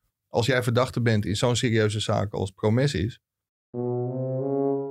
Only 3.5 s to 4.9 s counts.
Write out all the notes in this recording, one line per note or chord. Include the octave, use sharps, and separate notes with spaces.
B2
C3
C#3